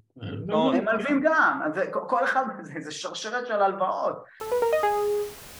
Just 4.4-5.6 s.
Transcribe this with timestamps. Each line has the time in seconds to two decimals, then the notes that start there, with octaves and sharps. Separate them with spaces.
4.41 A4
4.52 B4
4.62 A#4
4.73 D#5
4.83 G#4